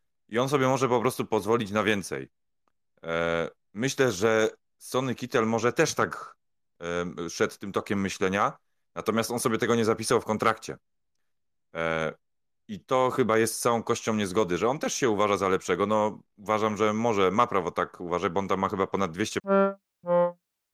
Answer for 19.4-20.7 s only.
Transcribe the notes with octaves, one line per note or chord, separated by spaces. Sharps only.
G3
F3